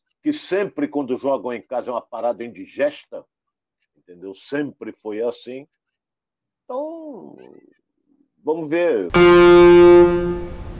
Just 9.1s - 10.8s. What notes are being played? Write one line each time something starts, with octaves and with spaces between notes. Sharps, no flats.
F3